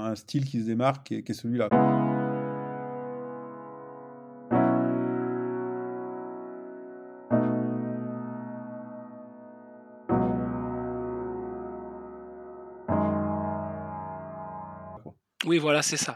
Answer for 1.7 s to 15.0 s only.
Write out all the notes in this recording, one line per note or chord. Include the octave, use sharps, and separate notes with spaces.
C#3 G#3 B3 E4
B2 F#3 C#4 E4
B2 A3 D#4
C#2 B2 F#3
F#2 D#3 G#3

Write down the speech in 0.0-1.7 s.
un style qui se démarque, qui est, celui-là,